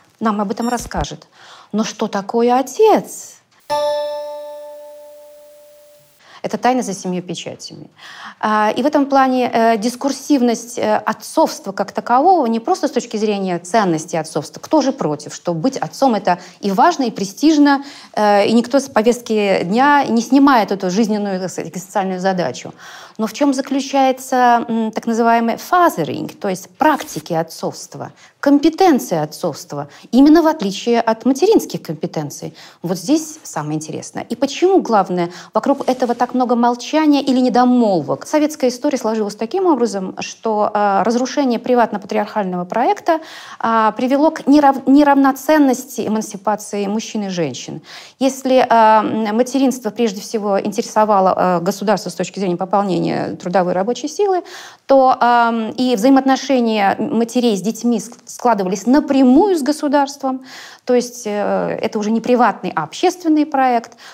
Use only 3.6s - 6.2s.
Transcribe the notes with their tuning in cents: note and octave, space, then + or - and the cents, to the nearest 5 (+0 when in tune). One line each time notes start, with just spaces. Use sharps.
D4 +10 A5 +0